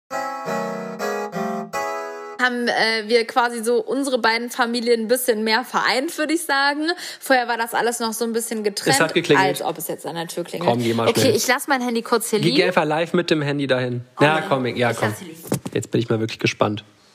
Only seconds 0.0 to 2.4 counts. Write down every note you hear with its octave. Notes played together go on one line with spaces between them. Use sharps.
C4 C#4 E4
D#3 F#3 A3 B3 C#4
G#3 A#3 B3 C#4 G#4 F#5
F3 G3 A3
B3 E4 G#4 B4 C#5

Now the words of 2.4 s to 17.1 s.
haben äh, wir quasi so unsere beiden Familien ein bisschen mehr vereint, würde ich sagen. Vorher war das alles noch so ein bisschen getrennt, Es hat geklingelt. als ob es jetzt an der Tür klingelt. Komm, geh mal okay, schnell. ich lasse mein Handy kurz hier Geh liegen. einfach live mit dem Handy dahin. ja, nein. komm, ja, komm. Jetzt bin ich mal wirklich gespannt.